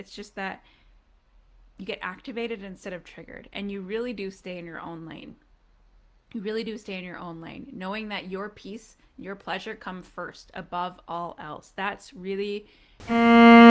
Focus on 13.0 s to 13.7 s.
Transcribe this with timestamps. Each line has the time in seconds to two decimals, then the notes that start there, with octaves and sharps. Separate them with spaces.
13.12 A#3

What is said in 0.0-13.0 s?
It's just that you get activated instead of triggered. And you really do stay in your own lane you really do stay in your own lane, knowing that your peace, your pleasure come first above all else. That's really